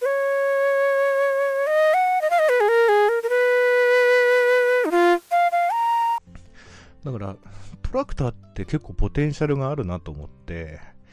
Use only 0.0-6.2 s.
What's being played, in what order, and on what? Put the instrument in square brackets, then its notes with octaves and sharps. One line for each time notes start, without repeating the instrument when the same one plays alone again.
[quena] B4
C#5
D#5
F#5
D#5
F5
D#5
B4
G#4
A#4
G#4
A#4
A#4
B4
D#4
F4
F5
F5
A#5